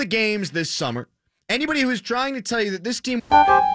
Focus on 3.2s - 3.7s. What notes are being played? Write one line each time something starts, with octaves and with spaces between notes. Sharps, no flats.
D4 G5
G4 C5 G#5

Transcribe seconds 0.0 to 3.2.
the games this summer, anybody who is trying to tell you that this team